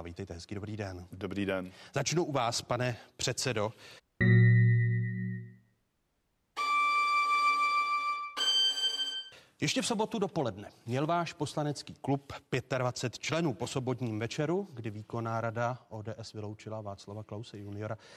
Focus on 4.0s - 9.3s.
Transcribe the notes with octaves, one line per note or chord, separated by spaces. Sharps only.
A#2 F#3 A#6 B6
D6
G6